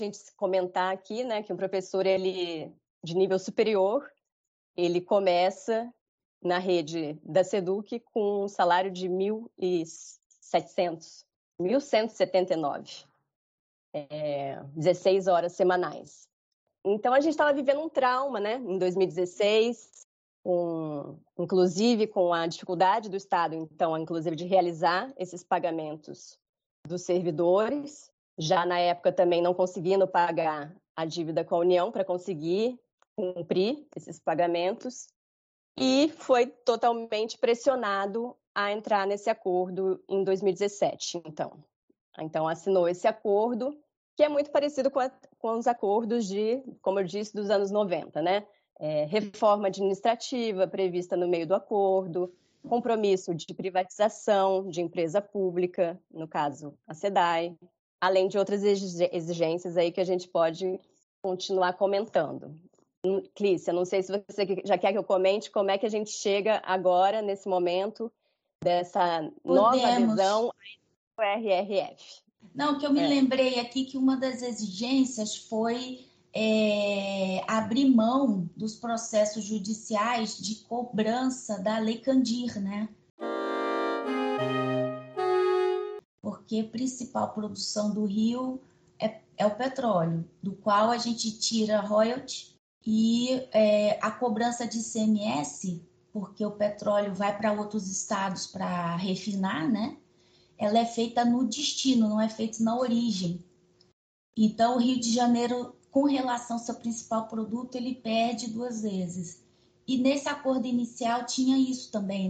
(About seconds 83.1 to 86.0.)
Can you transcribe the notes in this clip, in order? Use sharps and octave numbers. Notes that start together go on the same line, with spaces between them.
A#3 C#4 E4 G4 C5 D5
C4 G#4
C3 D#5
F#4 G#4